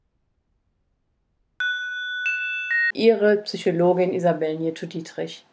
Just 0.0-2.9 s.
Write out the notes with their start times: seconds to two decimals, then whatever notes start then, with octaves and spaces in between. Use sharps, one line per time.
1.60 F#6
2.26 E7
2.71 A#6